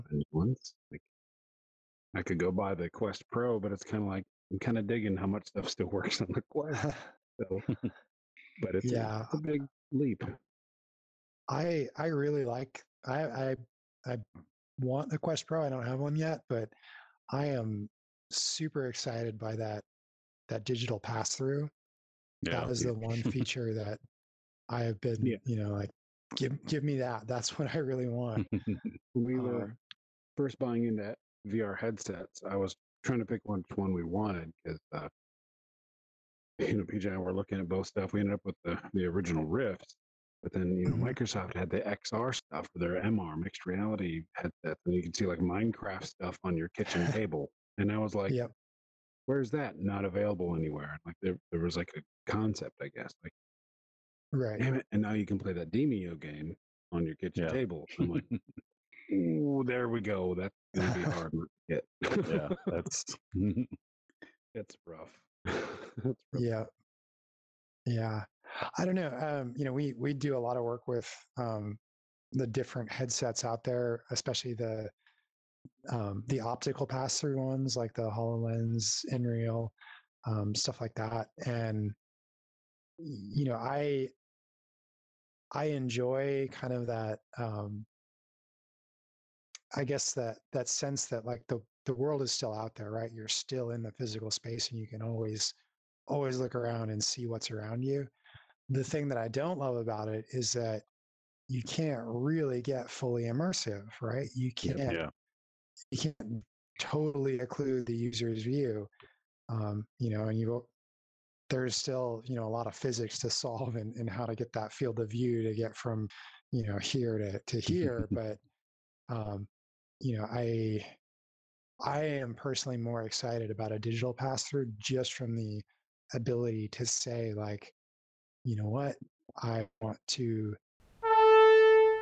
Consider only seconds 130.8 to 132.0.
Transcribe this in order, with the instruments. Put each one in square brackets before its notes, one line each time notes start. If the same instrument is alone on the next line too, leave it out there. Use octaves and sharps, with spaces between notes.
[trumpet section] A4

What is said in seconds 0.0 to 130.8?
buy new ones. Like I could go buy the Quest Pro, but it's kind of like I'm kind of digging how much stuff still works on the Quest. So, but it's, Yeah. a, it's a big leap. I I really like I I I want the Quest Pro. I don't have one yet, but I am super excited by that that digital pass through. Yeah. That is the one feature that I have been, Yeah. you know, like give give me that. That's what I really want. When we were Um, first buying into VR headsets, I was trying to pick which one we wanted because, uh, you know, PJ and I were looking at both stuff. We ended up with the, the original Rifts, but then, you know, Mhm. Microsoft had the XR stuff for their MR, mixed reality headsets, and you could see like Minecraft stuff on your kitchen table. And I was like, Yep. where's that? Not available anywhere. Like there, there was like a concept, I guess. Like, Right. damn it. And now you can play that Demeo game on your kitchen Yeah. table. I'm like, ooh, there we go. That's going to be hard to get. yeah. That's It's rough. That's rough. Yeah. Yeah. I don't know. Um, you know, we we do a lot of work with um the different headsets out there, especially the um the optical pass through ones like the HoloLens, Nreal, um, stuff like that. And you know, I I enjoy kind of that um I guess that that sense that like the the world is still out there, right? You're still in the physical space and you can always always look around and see what's around you. The thing that I don't love about it is that you can't really get fully immersive, right? You can't yeah. You can't totally occlude the user's view. Um, you know, and you there's still, you know, a lot of physics to solve and, in how to get that field of view to get from, you know, here to, to here. but um, you know, I I am personally more excited about a digital pass through just from the ability to say, like, you know what, I want to